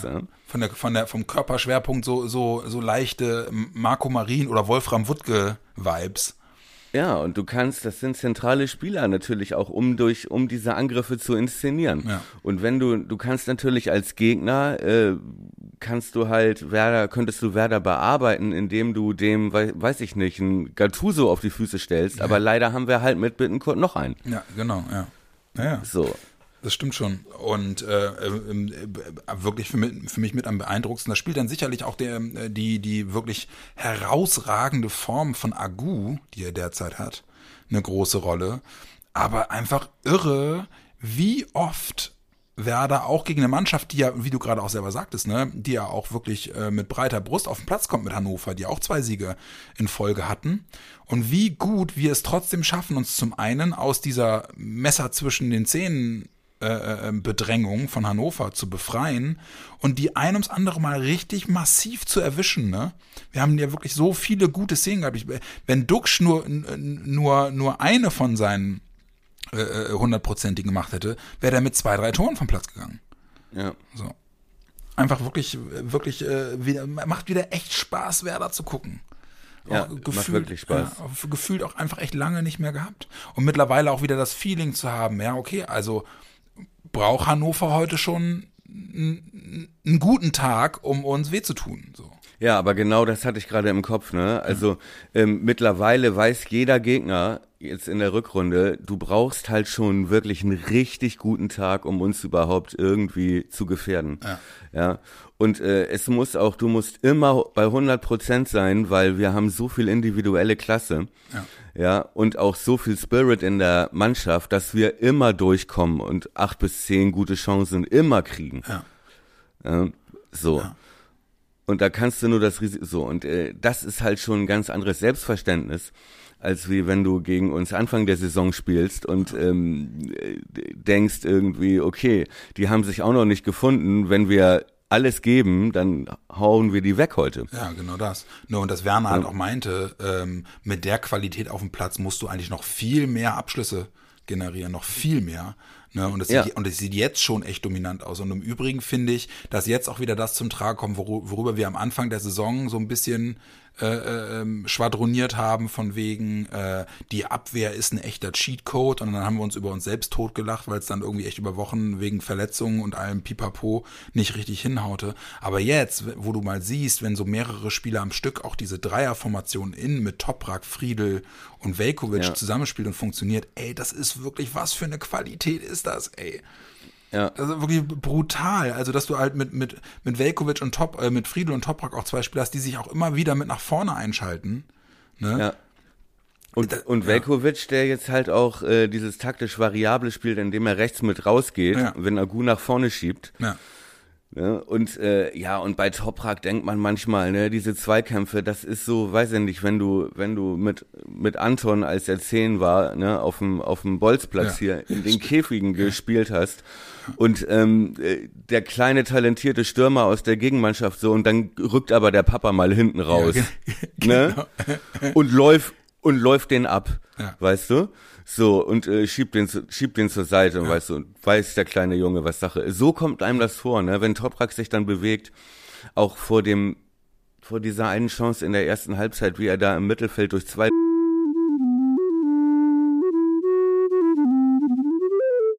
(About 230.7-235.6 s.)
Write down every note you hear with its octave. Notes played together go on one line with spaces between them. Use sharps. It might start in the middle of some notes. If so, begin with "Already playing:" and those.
Already playing: E4
D4
E4
D4
C4
B3
C4
F#4
E4
D4
F#4
E4
F#4
F#4
E4
D4
B3
C4
D4
B3
C4
D4
E4
F#4
G4
C5
B4
A4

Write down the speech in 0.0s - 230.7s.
Ja. Von der, von der, vom Körperschwerpunkt so, so, so leichte Marco Marin oder Wolfram Wuttke Vibes. Ja, und du kannst, das sind zentrale Spieler natürlich auch, um durch, um diese Angriffe zu inszenieren. Ja. Und wenn du, du kannst natürlich als Gegner, äh, kannst du halt Werder, könntest du Werder bearbeiten, indem du dem, weiß ich nicht, ein Gattuso auf die Füße stellst. Ja. Aber leider haben wir halt mit Bittenkurt noch einen. Ja, genau, ja. Naja. So. Das stimmt schon. Und äh, äh, wirklich für mich, für mich mit am beeindruckendsten. Da spielt dann sicherlich auch der, äh, die, die wirklich herausragende Form von Agu, die er derzeit hat, eine große Rolle. Aber einfach irre, wie oft Werder auch gegen eine Mannschaft, die ja, wie du gerade auch selber sagtest, ne, die ja auch wirklich äh, mit breiter Brust auf den Platz kommt mit Hannover, die auch zwei Siege in Folge hatten. Und wie gut wir es trotzdem schaffen, uns zum einen aus dieser Messer zwischen den Zähnen äh, äh, ähm, Bedrängung von Hannover zu befreien und die ein ums andere Mal richtig massiv zu erwischen. Ne? Wir haben ja wirklich so viele gute Szenen gehabt. Ich, wenn Duxch nur, nur, nur eine von seinen äh, äh, hundertprozentigen gemacht hätte, wäre der mit zwei, drei Toren vom Platz gegangen. Ja. So. Einfach wirklich, wirklich, äh, wieder, macht wieder echt Spaß, Werder zu gucken. Ja, gefühlt, macht wirklich Spaß. Ja, gefühlt auch einfach echt lange nicht mehr gehabt. Und mittlerweile auch wieder das Feeling zu haben, ja, okay, also braucht Hannover heute schon einen guten Tag, um uns weh zu tun. So. Ja, aber genau das hatte ich gerade im Kopf. Ne? Also ähm, mittlerweile weiß jeder Gegner jetzt in der Rückrunde, du brauchst halt schon wirklich einen richtig guten Tag, um uns überhaupt irgendwie zu gefährden. Ja. ja? Und äh, es muss auch, du musst immer bei 100 Prozent sein, weil wir haben so viel individuelle Klasse. Ja. ja. Und auch so viel Spirit in der Mannschaft, dass wir immer durchkommen und acht bis zehn gute Chancen immer kriegen. Ja. ja so. Ja. Und da kannst du nur das Risiko, so. Und äh, das ist halt schon ein ganz anderes Selbstverständnis als wie wenn du gegen uns Anfang der Saison spielst und ähm, denkst irgendwie, okay, die haben sich auch noch nicht gefunden, wenn wir alles geben, dann hauen wir die weg heute. Ja, genau das. Nur und das Werner ja. halt auch meinte, ähm, mit der Qualität auf dem Platz musst du eigentlich noch viel mehr Abschlüsse generieren, noch viel mehr. Ne? Und, es Ja. sieht, und es sieht jetzt schon echt dominant aus. Und im Übrigen finde ich, dass jetzt auch wieder das zum Tragen kommt, worüber wir am Anfang der Saison so ein bisschen äh, äh, ähm, schwadroniert haben, von wegen, äh, die Abwehr ist ein echter Cheatcode. Und dann haben wir uns über uns selbst totgelacht, weil es dann irgendwie echt über Wochen wegen Verletzungen und allem Pipapo nicht richtig hinhaute. Aber jetzt, wo du mal siehst, wenn so mehrere Spieler am Stück auch diese Dreierformation innen mit Toprak, Friedel und Velkovic Ja. zusammenspielt und funktioniert, ey, das ist wirklich, was für eine Qualität ist das, ey. Ja. Also wirklich brutal. Also, dass du halt mit, mit, mit Velkovic und Top, äh, mit Friedel und Toprak auch zwei Spieler hast, die sich auch immer wieder mit nach vorne einschalten. Ne? Ja. Und, und. Velkovic, der jetzt halt auch äh, dieses taktisch Variable spielt, indem er rechts mit rausgeht, Ja. wenn Agu nach vorne schiebt. Ja. Ne? Und äh, ja, und bei Toprak denkt man manchmal, ne, diese Zweikämpfe, das ist so, weiß ich nicht, wenn du, wenn du mit mit Anton, als er zehn war, ne, auf dem auf dem Bolzplatz Ja. hier in den Käfigen gespielt hast und ähm, äh, der kleine talentierte Stürmer aus der Gegenmannschaft so und dann rückt aber der Papa mal hinten raus, ge- ne, und läuft und läuft den ab, Ja. weißt du? So, und äh, schiebt, den, schiebt den zur Seite, weißt du, und weiß der kleine Junge, was Sache ist. So kommt einem das vor, ne? Wenn Toprak sich dann bewegt, auch vor dem, vor dieser einen Chance in der ersten Halbzeit, wie er da im Mittelfeld durch zwei